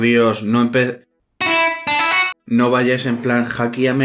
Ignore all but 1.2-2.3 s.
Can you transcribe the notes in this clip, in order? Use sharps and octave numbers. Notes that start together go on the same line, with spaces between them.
F#4
E4
D4
E4
F#4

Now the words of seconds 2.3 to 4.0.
no vayáis en plan hackeame